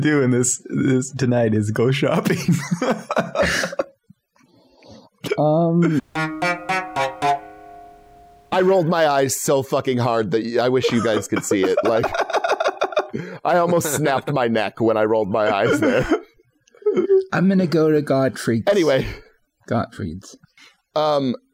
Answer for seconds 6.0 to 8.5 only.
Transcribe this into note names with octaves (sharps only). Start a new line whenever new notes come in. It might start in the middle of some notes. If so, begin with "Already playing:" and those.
D#3
F3
F#3
C3
C#3